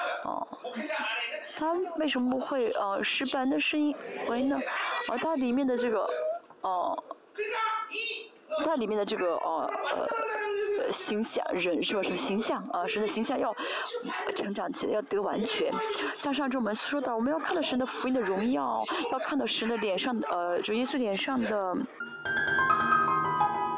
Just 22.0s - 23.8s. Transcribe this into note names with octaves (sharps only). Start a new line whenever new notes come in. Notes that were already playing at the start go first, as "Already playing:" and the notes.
Already playing: F6
G6
G#6
G6
C6
D#6
G6
D#6
C6
B5
G#5
B5